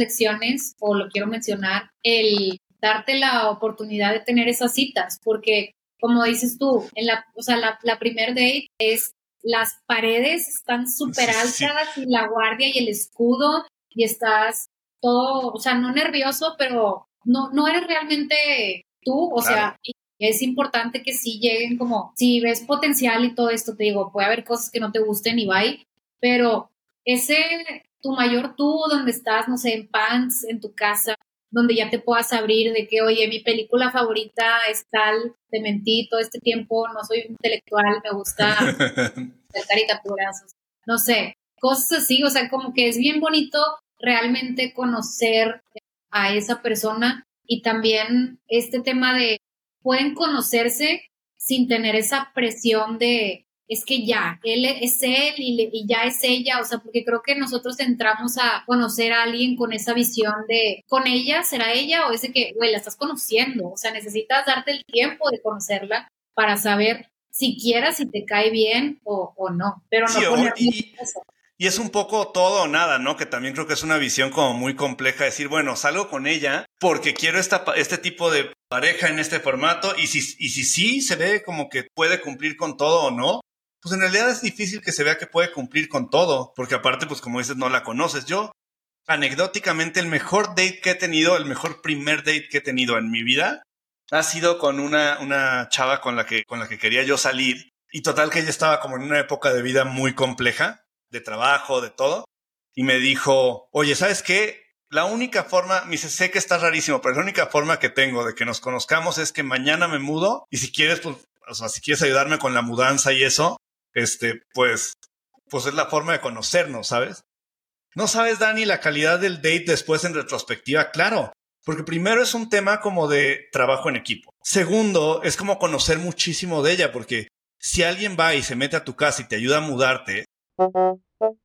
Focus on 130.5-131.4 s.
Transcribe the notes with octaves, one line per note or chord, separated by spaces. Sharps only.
F#3
F#3
A3